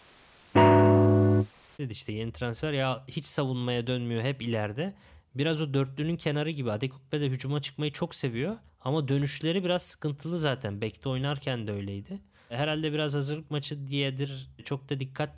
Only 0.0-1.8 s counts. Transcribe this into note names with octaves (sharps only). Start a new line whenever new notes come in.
G#2 D4 F#4 B4 E5 A#5